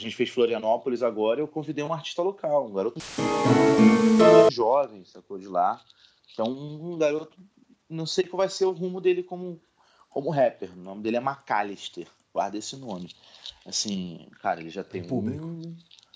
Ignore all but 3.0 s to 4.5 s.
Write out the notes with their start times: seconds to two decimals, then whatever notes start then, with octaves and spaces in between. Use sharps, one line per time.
3.18 D#3 D4 G#4
3.44 C#3 C#4 D#4 E4 F#4 A4
3.78 A3 A#3
4.19 E3 F4 A4 D#5 E5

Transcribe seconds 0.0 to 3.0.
gente fez Florianópolis agora, eu convidei um artista local, um garoto